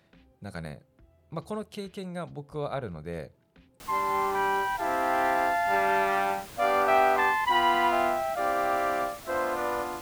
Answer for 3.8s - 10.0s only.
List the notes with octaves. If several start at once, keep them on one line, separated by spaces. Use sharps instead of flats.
G3 D4 G4 A5 C6
G5 B5
C4 E4 G4 F5 A5
G3 D4 G4
B3 D4 G4 D5 F5
E5 G5
A5 C6
B3 F4 G5 B5
E5 G5
C4 E4 G4 D5 F5
B3 D4 F4 C5 E5
B4 D5